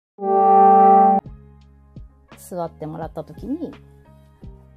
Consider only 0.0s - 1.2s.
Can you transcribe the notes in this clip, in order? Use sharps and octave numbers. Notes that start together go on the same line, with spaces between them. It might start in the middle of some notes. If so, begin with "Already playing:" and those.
G3 A3 G4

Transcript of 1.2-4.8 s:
座ってもらった時に、